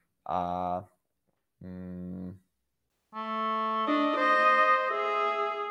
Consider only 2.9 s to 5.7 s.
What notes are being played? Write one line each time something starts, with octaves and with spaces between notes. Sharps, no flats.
A3
D4 D#5
C5 D#5
G#4 E5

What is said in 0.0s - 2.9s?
a mm,